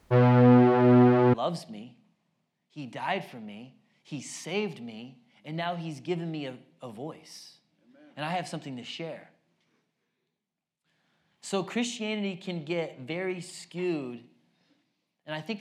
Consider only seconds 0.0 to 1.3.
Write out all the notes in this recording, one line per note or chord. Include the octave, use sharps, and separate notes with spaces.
B2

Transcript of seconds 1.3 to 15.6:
loves me. He died for me. He saved me. And now He's given me a, a voice. Amen. And I have something to share. So Christianity can get very skewed And I think